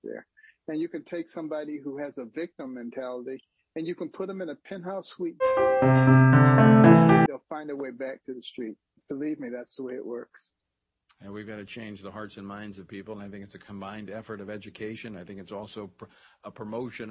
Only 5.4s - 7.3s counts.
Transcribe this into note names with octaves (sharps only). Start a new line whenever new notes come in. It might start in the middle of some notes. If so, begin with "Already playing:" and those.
Already playing: C5
G4
C3
C3
D3
A3
E3
G4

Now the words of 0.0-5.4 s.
there. And you can take somebody who has a victim mentality and you can put them in a penthouse suite.